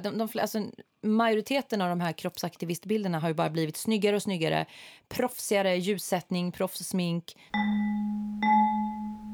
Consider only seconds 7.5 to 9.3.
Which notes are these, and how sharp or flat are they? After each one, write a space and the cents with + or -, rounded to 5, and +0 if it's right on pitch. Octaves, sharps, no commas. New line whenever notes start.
G#3 +10
G#3 +45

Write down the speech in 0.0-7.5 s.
De, de, alltså, majoriteten av de här kroppsaktivistbilderna har ju bara blivit snyggare och snyggare. Proffsigare ljussättning, proffssmink.